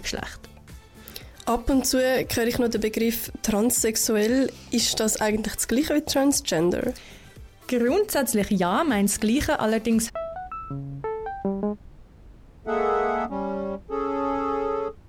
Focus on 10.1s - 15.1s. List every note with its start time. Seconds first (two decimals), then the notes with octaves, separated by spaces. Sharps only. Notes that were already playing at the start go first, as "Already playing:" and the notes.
10.15 E5
10.36 F#5
10.52 E6
10.71 C#3
11.04 A4
11.26 G5
11.45 G3
11.63 G#3
12.67 G#3 A#3 G#4 A4 E5 F#5
13.30 G3 C#4
13.90 C#4 G#4 A4